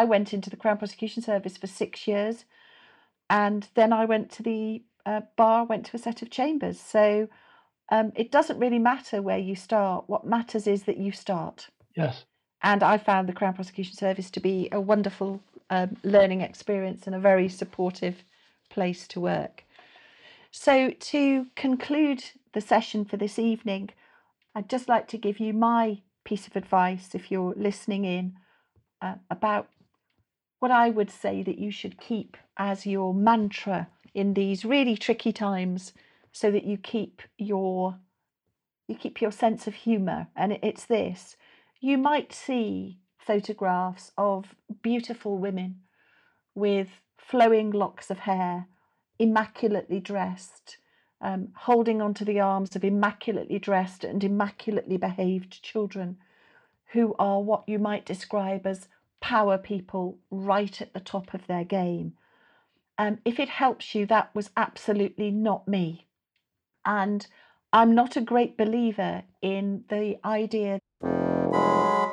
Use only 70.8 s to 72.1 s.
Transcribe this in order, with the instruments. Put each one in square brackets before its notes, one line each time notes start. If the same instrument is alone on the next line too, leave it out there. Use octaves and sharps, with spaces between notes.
[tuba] F1 [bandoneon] F2
[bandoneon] F#3 G#3 B5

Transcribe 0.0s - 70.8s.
went into the Crown Prosecution Service for six years, and then I went to the uh, bar, went to a set of chambers. So um, it doesn't really matter where you start. What matters is that you start. Yes. And I found the Crown Prosecution Service to be a wonderful um, learning experience and a very supportive place to work. So, to conclude the session for this evening, I'd just like to give you my piece of advice if you're listening in uh, about what I would say that you should keep as your mantra in these really tricky times so that you keep your you keep your sense of humor and it's this. You might see photographs of beautiful women with flowing locks of hair, immaculately dressed, um, holding onto the arms of immaculately dressed and immaculately behaved children who are what you might describe as power people right at the top of their game. Um, if it helps you, that was absolutely not me. And I'm not a great believer in the idea